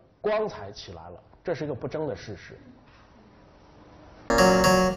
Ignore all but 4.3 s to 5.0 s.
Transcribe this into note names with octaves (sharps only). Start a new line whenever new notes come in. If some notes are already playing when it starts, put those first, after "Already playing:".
Already playing: A#2 C#4
F#3
F#3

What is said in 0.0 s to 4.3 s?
光彩起来了，这是一个不争的事实。